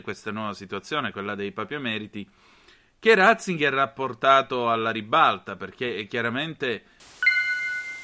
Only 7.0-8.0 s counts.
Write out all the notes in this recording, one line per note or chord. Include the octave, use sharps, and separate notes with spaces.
F#6 C7